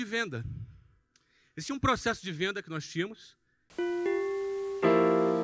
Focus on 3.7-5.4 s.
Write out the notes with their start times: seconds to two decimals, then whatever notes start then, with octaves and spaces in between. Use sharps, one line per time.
3.78 F4
4.06 G4
4.82 F3 A#3 E4 G4